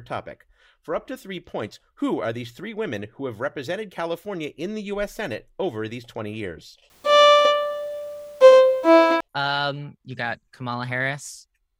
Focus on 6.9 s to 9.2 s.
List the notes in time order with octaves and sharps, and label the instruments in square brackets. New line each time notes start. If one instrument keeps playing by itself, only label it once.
[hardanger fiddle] D5
C5
E4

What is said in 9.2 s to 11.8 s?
Um, you got Kamala Harris,